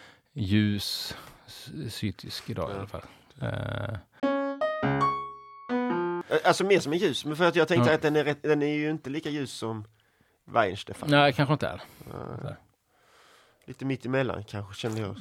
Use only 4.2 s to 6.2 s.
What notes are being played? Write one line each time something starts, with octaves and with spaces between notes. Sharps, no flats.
C#4
D#5
C#2
C#6
B3
F3